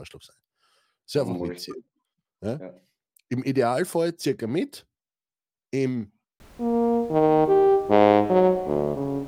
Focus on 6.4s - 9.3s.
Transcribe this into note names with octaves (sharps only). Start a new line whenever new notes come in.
A#3
D#3
G4
G#2
F#3
D2
C#3